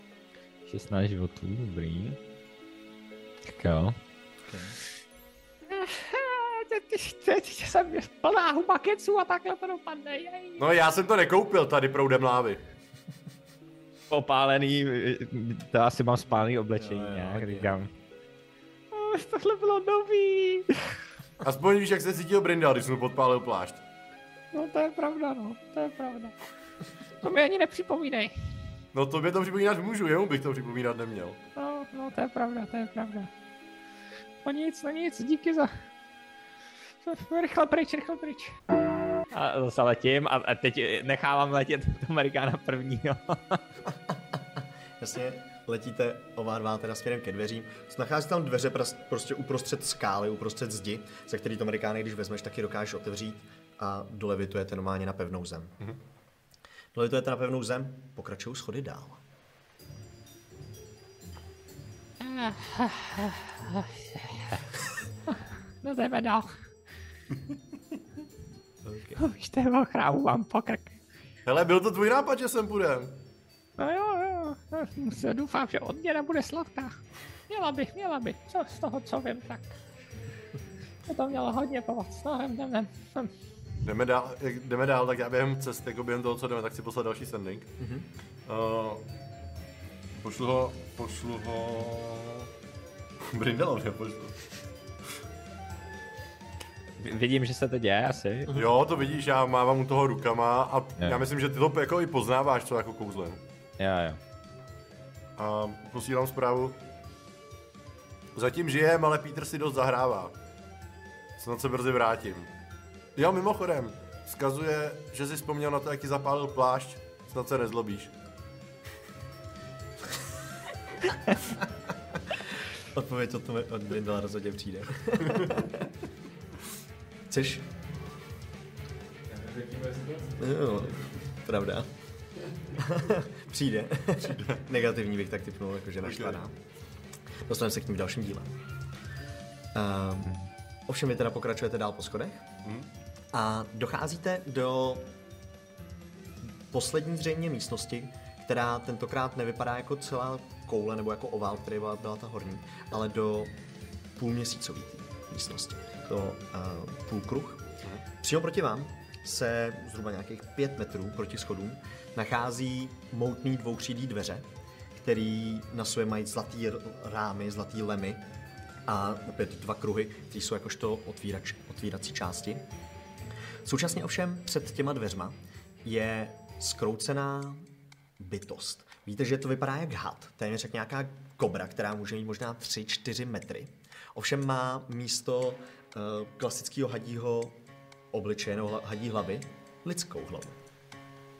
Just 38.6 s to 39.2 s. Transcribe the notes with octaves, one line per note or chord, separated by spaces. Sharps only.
F#2 D#3 F#3 E5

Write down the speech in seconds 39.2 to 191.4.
A zase letím a, a teď nechávám letět Amerikána prvního. Jasně, letíte oba dva teda směrem ke dveřím. Nachází tam dveře pras- prostě uprostřed skály, uprostřed zdi, ze který to Amerikány, když vezmeš, taky dokážeš otevřít a dolevitujete normálně na pevnou zem. Mm-hmm. Dolevitujete na pevnou zem, pokračují schody dál. No jdeme dál. Už to je chrávu mám pokrk. Hele, byl to tvůj nápad, že sem půjdem. No jo, jo, se doufám, že od mě nebude sladká. Měla by, měla by, co z toho, co vím, tak. To to mělo hodně pomoct, no, jdem, jdem, jdem. Jdeme dál, jak jdeme dál, tak já během cesty, jako během toho, co jdeme, tak si poslat další sending. Mm-hmm. Uh, pošlu ho, pošlu ho... Brindelovi ho pošlu. Vidím, že se to děje asi. Jo, to vidíš, já mávám u toho rukama a Jo. já myslím, že ty to jako i poznáváš, co jako kouzlem. Jo, jo. A posílám zprávu. Zatím žijem, ale Peter si dost zahrává. Snad se brzy vrátím. Jo, mimochodem, vzkazuje, že si vzpomněl na to, jak ti zapálil plášť. Snad se nezlobíš. Odpověď od, od Brindala rozhodně přijde. Chceš? Jo, pravda. přijde. přijde. Negativní bych tak typnul, jakože naštvaná. Dostaneme se k tím v dalším díle. Um, ovšem vy teda pokračujete dál po schodech a docházíte do poslední zřejmě místnosti, která tentokrát nevypadá jako celá koule nebo jako ovál, který byla, byla ta horní, ale do půlměsícové místnosti. To uh, půlkruh. Přímo proti vám se zhruba nějakých pět metrů proti schodům nachází moutný dvoukřídlý dveře, který na sobě mají zlatý rámy, zlatý lemy a opět dva kruhy, které jsou jakožto otvírač, otvírací části. Současně ovšem před těma dveřma je skroucená bytost. Víte, že to vypadá jak had, téměř jak nějaká kobra, která může mít možná 3-4 metry. Ovšem má místo uh, klasického hadího hla- hadí hlavy lidskou hlavu.